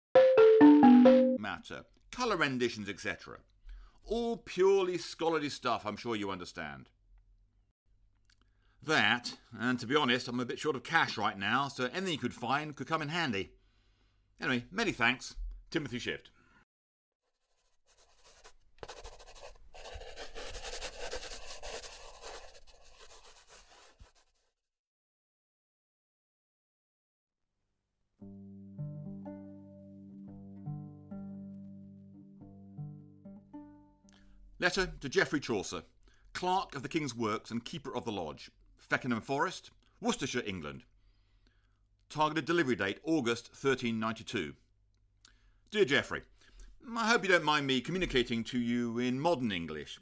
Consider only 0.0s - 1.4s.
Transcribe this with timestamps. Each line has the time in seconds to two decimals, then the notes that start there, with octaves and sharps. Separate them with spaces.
0.15 C5
0.38 A4
0.61 D4
0.83 B3
1.05 C5